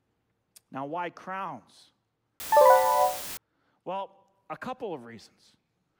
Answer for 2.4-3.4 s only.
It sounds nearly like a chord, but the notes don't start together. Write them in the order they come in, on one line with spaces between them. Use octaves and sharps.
A5 D5 C5 B5 F#5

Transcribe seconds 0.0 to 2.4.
Now, why crowns?